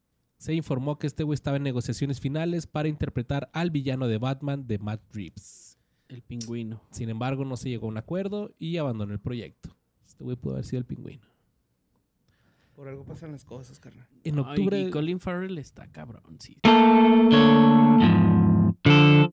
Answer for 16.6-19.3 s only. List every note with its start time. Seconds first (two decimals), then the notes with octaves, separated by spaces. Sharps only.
16.65 A3 A#3 A4
17.32 D3 C#5
18.00 E2 G#2 F3
18.86 D3 F3 A4